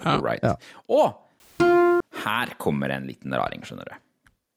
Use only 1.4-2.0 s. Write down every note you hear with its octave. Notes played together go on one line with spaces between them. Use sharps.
F4